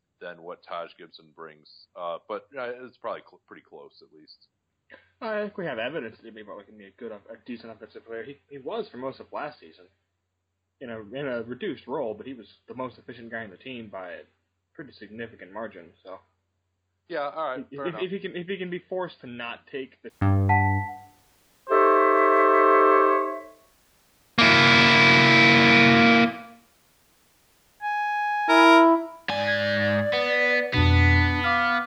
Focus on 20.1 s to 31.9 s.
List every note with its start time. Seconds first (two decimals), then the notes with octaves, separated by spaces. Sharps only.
20.21 G2
20.49 F#5 A5 B6
21.70 D#4 G4 A4 C5 C#5 E5
24.39 A#3 E4
27.82 G#5
28.49 E4 A#4
29.29 G#2 D5 G#5
29.48 G#6
30.13 B3
30.74 F2 B2 B3 D4
31.44 F5 D6 F6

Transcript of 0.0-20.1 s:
than what Taj Gibson brings. Uh, but uh, it's probably cl- pretty close, at least. I think we have evidence that Jimmy Butler can be a good, a decent offensive player. He he was for most of last season, in a in a reduced role, but he was the most efficient guy on the team by a pretty significant margin. So Yeah, all right. if, fair if, if he can if he can be forced to not take the